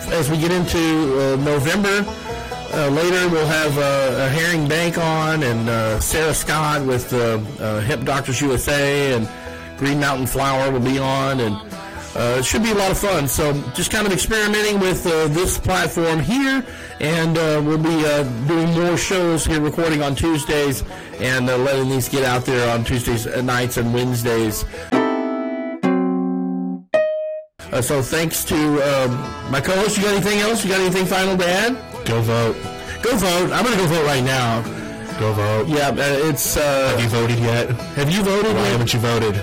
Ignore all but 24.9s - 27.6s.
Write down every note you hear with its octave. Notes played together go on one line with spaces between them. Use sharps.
B3 C4 D#4 E4 G4 A4
F#3 C4
D#5